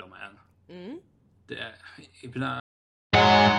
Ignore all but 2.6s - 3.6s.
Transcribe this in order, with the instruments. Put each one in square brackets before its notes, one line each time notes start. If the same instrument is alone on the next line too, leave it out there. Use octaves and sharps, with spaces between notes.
[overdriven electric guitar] G#2 F#5 [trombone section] F#3 G#3